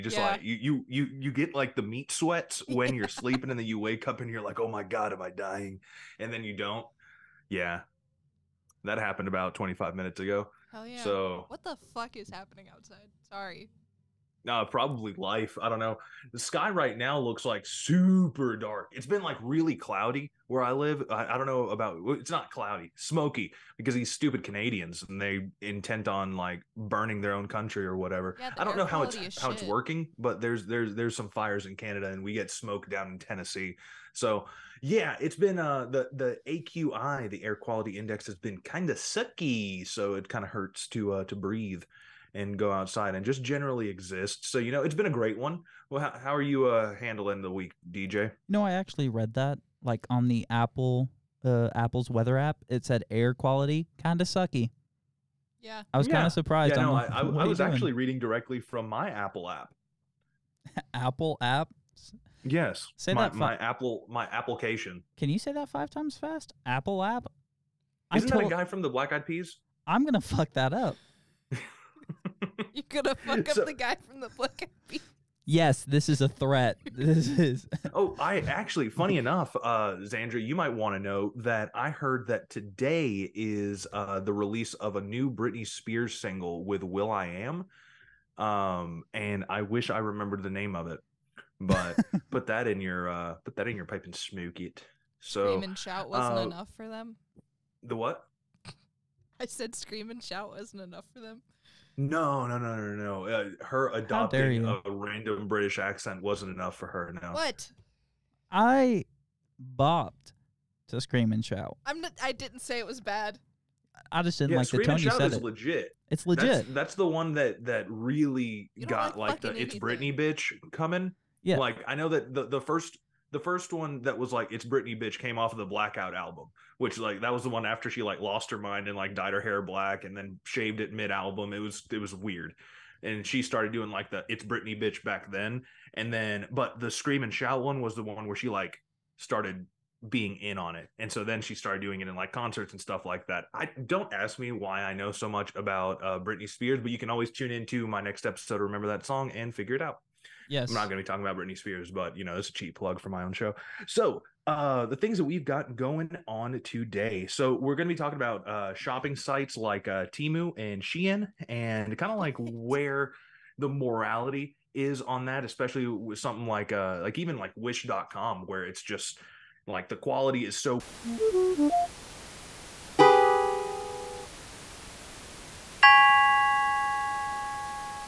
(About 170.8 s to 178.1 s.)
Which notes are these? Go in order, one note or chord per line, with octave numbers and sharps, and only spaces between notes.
A#3
A4
F#4
D4
F5
G4 G#4 B4
G#5 C#6 G#6 B6 F7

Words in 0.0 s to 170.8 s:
just Yeah. like you you you you get like the meat sweats when you're sleeping and then you wake up and you're like, "Oh my god, am I dying?" And then you don't. Yeah. That happened about 25 minutes ago. Hell yeah. So what the fuck is happening outside? Sorry. Uh, probably life. I don't know. The sky right now looks like super dark. It's been like really cloudy where I live. I, I don't know about. It's not cloudy, smoky because these stupid Canadians and they intent on like burning their own country or whatever. Yeah, I don't know how it's how it's working, but there's there's there's some fires in Canada and we get smoke down in Tennessee. So yeah, it's been uh the the AQI, the air quality index has been kind of sucky, so it kind of hurts to uh to breathe and go outside and just generally exist. So you know, it's been a great one. Well, how, how are you uh handling the week, DJ? No, I actually read that like on the Apple uh, Apple's weather app. It said air quality kind of sucky. Yeah. I was kind of surprised. yeah, I'm no, like, I, what I was doing? actually reading directly from my Apple app. Apple app. Yes, Say my, that fi- my Apple my application. Can you say that five times fast? Apple app. I Isn't that a guy from the Black Eyed Peas? I'm gonna fuck that up. You're gonna fuck So- up the guy from the Black Eyed Peas. Yes, this is a threat. This is. Oh, I actually, funny enough, uh, Zandra, you might want to know that I heard that today is uh, the release of a new Britney Spears single with Will I Am, um, and I wish I remembered the name of it, but put that in your uh, put that in your pipe and smoke it. So Scream and shout wasn't uh, enough for them. the what? I said scream and shout wasn't enough for them. No, no, no, no, no. Uh, her adopting a random British accent wasn't enough for her. No. What? I bopped to scream and shout. I'm not, I didn't say it was bad. I just didn't Yeah, like the Scream tone and you Shout said is it. legit. It's legit. That's, that's the one that that really got like like, the fucking it's Britney bitch coming. Yeah. Like I know that the the first the first one that was like it's Britney bitch came off of the Blackout album, which like that was the one after she like lost her mind and like dyed her hair black and then shaved it mid album. It was it was weird. And she started doing like the it's Britney bitch back then. And then but the Scream and Shout one was the one where she like started being in on it. And so then she started doing it in like concerts and stuff like that. I don't ask me why I know so much about uh, Britney Spears, but you can always tune into my next episode remember that song and figure it out. Yes. I'm not going to be talking about Britney Spears, but you know, it's a cheap plug for my own show. So, uh, the things that we've got going on today. So, we're going to be talking about uh, shopping sites like uh, Temu and Shein, and kind of like where the morality is on that, especially with something like uh, like even like Wish.com, where it's just like the quality is so